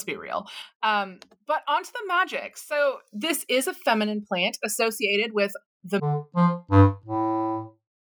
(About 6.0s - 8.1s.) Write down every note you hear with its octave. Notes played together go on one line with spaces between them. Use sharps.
D3
F3
G2
A2